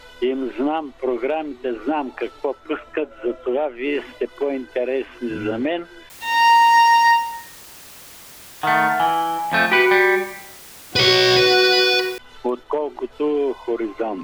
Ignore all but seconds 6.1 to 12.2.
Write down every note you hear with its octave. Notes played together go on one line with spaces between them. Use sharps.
A#5
D#3 A3 F#5 F6 A6
E3 G#5
F2 F3 A3
F#4 G4 B4 C#7
G3
F#4 B4 C#5
B4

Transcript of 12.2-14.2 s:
отколкото хоризонт.